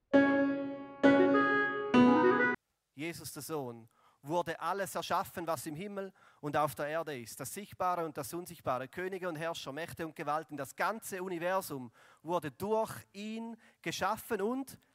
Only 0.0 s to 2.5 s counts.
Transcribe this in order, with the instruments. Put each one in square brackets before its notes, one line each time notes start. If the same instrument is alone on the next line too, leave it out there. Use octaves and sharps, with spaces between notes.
[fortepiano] C#4 [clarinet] C#5
[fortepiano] C#4 [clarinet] B4
[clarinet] F#4
G#4
[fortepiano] B3
[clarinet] C#4
D#4
F#4
G#4
B4